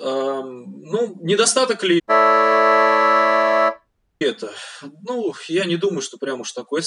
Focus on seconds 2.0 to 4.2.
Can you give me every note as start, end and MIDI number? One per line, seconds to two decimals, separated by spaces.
2.09 3.68 57
2.09 3.68 64
2.09 3.68 69
2.09 3.68 73
2.09 3.68 74
2.09 3.68 76